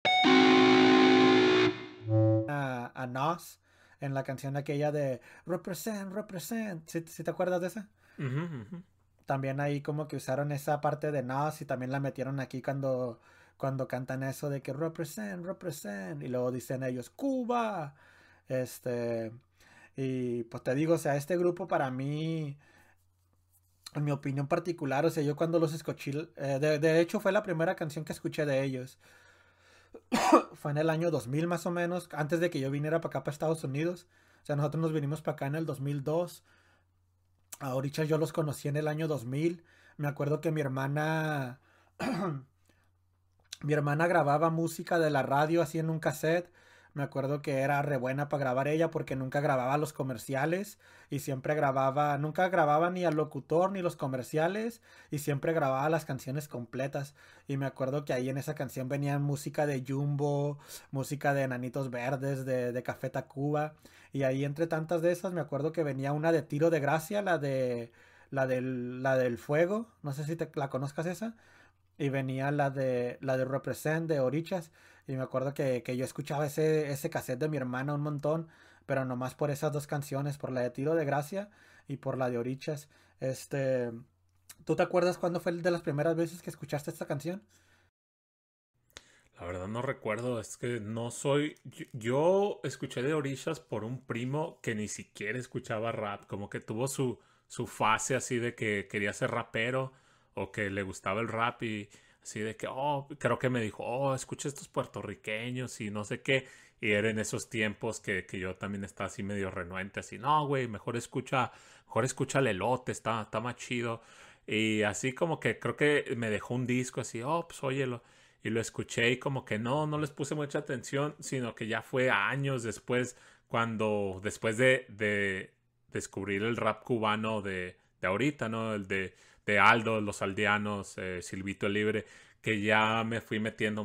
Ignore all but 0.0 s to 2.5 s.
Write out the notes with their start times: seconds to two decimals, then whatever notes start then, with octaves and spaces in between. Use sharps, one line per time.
0.06 F#5
0.25 C4 D#4 F#4
2.03 A2